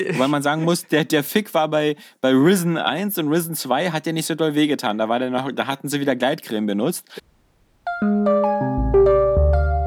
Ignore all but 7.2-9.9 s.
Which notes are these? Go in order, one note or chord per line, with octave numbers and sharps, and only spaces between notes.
F5
G#3
D5
G#5
C3
A1
G4
D5
D2
F5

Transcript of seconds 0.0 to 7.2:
Weil man sagen muss, der, der Fick war bei, bei Risen 1 und Risen 2 hat ja nicht so doll wehgetan. Da, war der noch, da hatten sie wieder Gleitcreme benutzt.